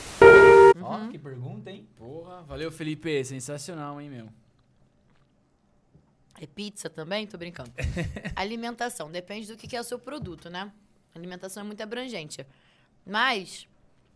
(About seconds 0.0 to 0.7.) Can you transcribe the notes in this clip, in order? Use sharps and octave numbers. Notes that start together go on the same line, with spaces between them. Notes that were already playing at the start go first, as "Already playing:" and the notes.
G4 A#4